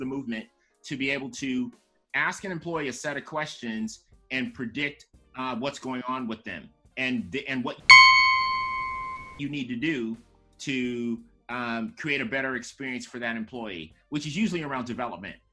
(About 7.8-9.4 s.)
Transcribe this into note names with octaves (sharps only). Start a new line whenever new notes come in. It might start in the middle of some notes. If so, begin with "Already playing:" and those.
C6 C#7